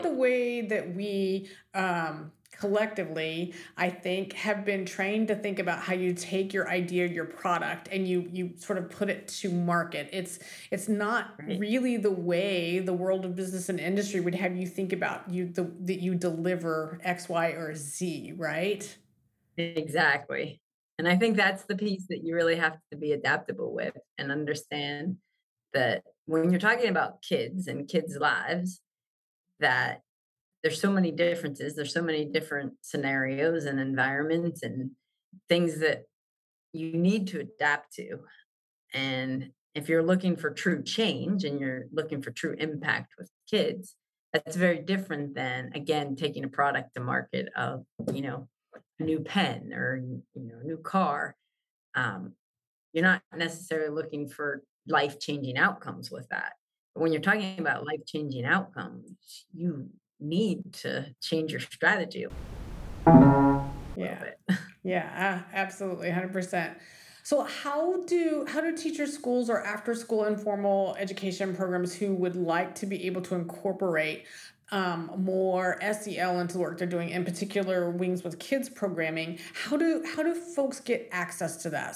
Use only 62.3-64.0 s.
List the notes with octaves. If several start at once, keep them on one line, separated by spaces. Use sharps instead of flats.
E3
C3
C#3